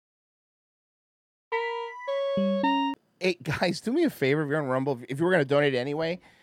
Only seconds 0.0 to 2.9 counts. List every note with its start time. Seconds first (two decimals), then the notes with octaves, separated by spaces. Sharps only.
1.52 A#4 B5 B6
2.08 C#5
2.37 G3
2.63 C#4 A#5